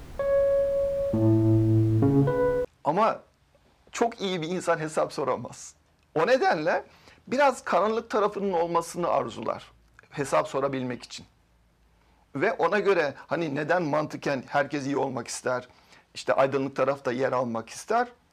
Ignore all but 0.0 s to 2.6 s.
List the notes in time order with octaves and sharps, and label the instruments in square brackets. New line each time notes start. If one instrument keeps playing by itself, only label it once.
[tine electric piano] C#5
A2
C#3
B4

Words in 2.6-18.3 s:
ama çok iyi bir insan hesap soramaz. O nedenle biraz karanlık tarafının olmasını arzular hesap sorabilmek için. Ve ona göre hani neden mantıken herkes iyi olmak ister, işte aydınlık tarafta yer almak ister